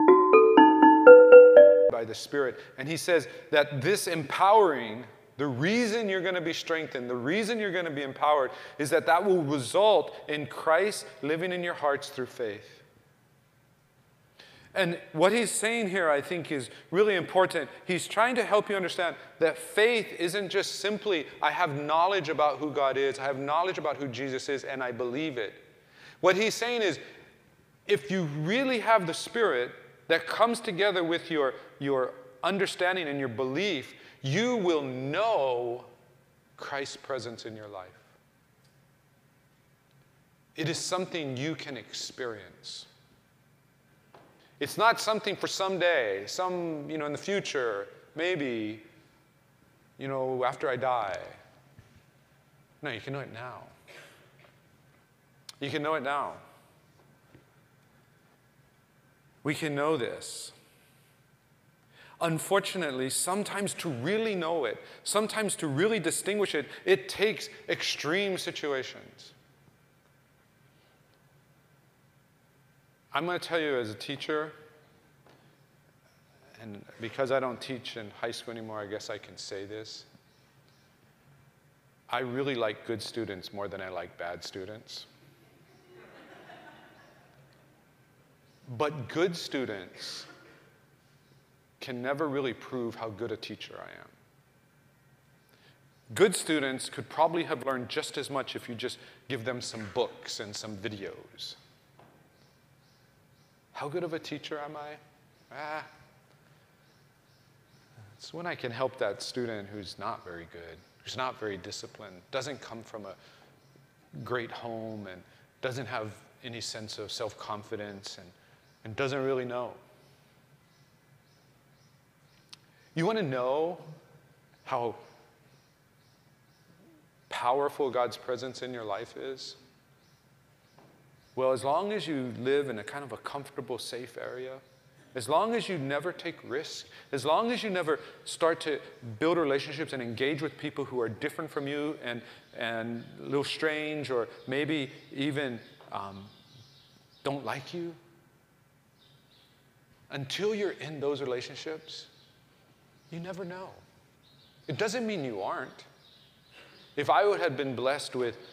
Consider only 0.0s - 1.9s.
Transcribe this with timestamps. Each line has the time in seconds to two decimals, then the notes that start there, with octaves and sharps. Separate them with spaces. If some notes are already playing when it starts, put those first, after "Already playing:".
Already playing: D#4
0.08 F#4
0.33 A4
0.57 D#4
0.82 D#4
1.07 B4
1.32 B4
1.57 D5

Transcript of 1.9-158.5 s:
by the Spirit. And he says that this empowering, the reason you're going to be strengthened, the reason you're going to be empowered, is that that will result in Christ living in your hearts through faith. And what he's saying here, I think, is really important. He's trying to help you understand that faith isn't just simply, I have knowledge about who God is, I have knowledge about who Jesus is, and I believe it. What he's saying is, if you really have the Spirit that comes together with your, your understanding and your belief, you will know Christ's presence in your life. It is something you can experience. It's not something for someday, some, you know, in the future, maybe, you know, after I die. No, you can know it now. You can know it now. We can know this. Unfortunately, sometimes to really know it, sometimes to really distinguish it, it takes extreme situations. I'm going to tell you as a teacher, and because I don't teach in high school anymore, I guess I can say this. I really like good students more than I like bad students. But good students can never really prove how good a teacher I am. Good students could probably have learned just as much if you just give them some books and some videos. How good of a teacher am I? Ah. It's when I can help that student who's not very good, who's not very disciplined, doesn't come from a great home, and doesn't have any sense of self confidence, and and doesn't really know. You want to know how powerful God's presence in your life is? Well, as long as you live in a kind of a comfortable, safe area, as long as you never take risks, as long as you never start to build relationships and engage with people who are different from you and, and a little strange or maybe even um, don't like you, until you're in those relationships, you never know. It doesn't mean you aren't. If I would have been blessed with,